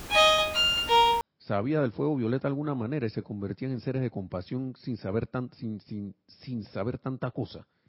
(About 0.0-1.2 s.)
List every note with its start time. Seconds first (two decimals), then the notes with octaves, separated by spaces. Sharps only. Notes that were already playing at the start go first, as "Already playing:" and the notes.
0.10 D#5 G#5
0.55 F6
0.88 A#4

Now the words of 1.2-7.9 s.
sabía del fuego violeta de alguna manera y se convertían en seres de compasión sin saber tan, sin, sin, sin saber tanta cosa.